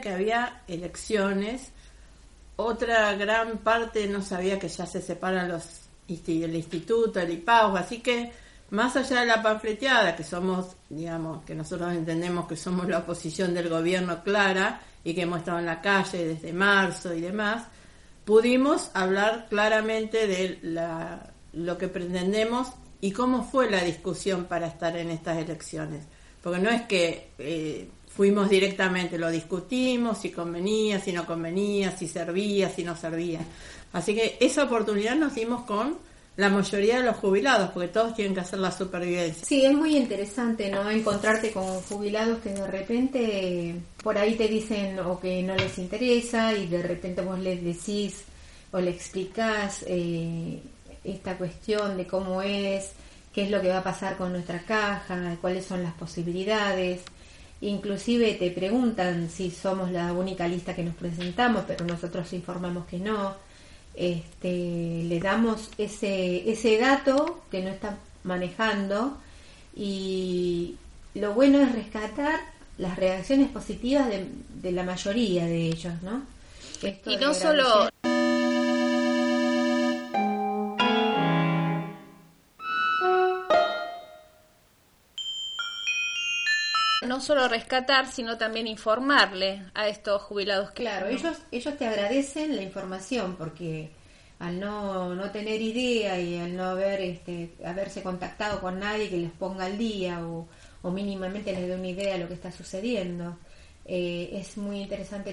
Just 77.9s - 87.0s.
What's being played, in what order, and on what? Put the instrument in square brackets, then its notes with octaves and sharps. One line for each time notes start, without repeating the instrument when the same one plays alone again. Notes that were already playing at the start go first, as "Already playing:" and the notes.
[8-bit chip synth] B3 E4 D5
[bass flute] G#3 [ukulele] G5
[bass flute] A3 [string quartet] B3 [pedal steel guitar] F5 G#5 [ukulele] B5
[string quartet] E3 G#3 C#4 [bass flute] G3
[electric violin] E6 F#6
[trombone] F#4
[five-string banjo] D#5 F5
[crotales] G7
F6
D#7
F7
A6
E6